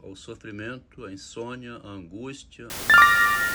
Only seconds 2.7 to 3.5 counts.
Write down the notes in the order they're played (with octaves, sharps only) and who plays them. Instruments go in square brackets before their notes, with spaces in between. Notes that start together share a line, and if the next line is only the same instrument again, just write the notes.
[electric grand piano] A6
F6
D6
A#6